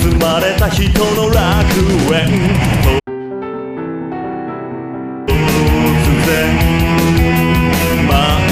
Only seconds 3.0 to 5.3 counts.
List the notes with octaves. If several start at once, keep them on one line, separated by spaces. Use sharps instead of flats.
C3 G4
G3
A4
C3
E3 A4
C3
F#4
G3
C3 E4
C3
G3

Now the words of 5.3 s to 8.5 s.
突然前